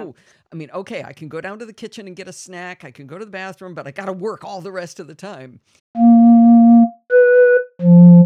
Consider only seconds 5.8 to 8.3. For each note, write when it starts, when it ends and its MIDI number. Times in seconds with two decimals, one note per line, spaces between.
5.97 6.83 58
7.11 7.56 71
7.82 8.21 53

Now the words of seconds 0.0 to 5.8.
oh, I mean, okay, I can go down to the kitchen and get a snack. I can go to the bathroom, but I got to work all the rest of the time.